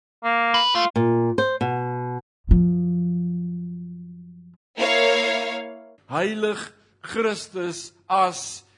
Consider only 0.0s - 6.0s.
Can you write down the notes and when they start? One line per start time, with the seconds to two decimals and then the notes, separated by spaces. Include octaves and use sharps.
0.24 A#3
0.54 B4
0.75 A3 F4
0.96 A#2
1.38 C5
1.61 B2
2.49 F#2 F3
4.76 A#3 E4 C#5 F5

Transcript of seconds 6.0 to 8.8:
heilig Christus as